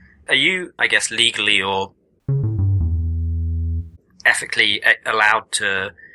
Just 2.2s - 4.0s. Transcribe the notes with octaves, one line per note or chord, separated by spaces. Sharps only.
C#3
A2
G2
E2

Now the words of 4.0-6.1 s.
ethically allowed to